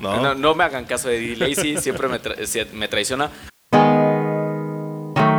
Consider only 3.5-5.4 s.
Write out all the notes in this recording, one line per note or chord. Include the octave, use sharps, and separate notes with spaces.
D#3 G#3 B3
D#3 F#3 A3